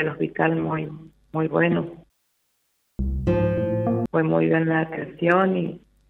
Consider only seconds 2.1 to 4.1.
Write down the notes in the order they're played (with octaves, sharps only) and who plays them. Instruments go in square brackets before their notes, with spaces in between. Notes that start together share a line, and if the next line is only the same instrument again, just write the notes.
[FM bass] C2
[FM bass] G#2 [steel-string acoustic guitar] F3
[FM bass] A2
A#3